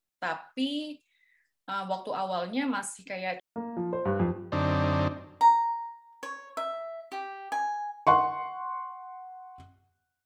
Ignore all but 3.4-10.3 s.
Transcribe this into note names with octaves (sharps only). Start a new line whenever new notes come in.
A#3
F3
C5
G2
F2
F#2 D3 C4 D4 D#4
A#5
C#5
E5
G4
G#5
F#5 C6 C#6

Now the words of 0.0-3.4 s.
tapi uh, waktu awalnya masih kayak